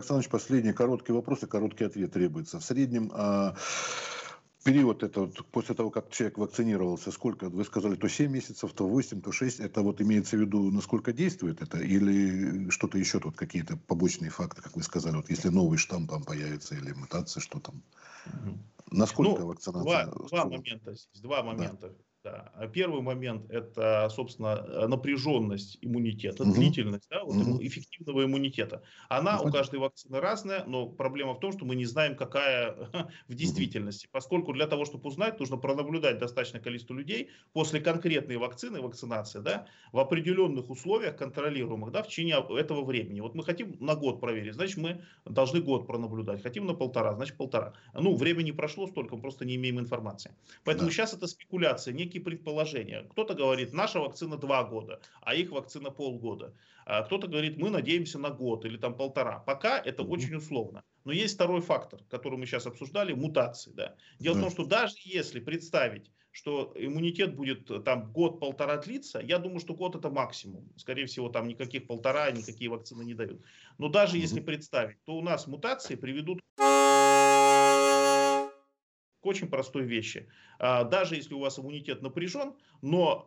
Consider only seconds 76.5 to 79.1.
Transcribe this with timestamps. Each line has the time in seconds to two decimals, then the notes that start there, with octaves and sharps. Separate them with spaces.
76.61 C#4 G#4